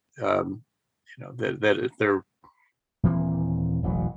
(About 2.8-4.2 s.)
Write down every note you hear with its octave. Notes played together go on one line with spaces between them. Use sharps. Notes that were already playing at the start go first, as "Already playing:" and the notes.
D#1 E3 A#3 C4
E1 A1 E3 F#3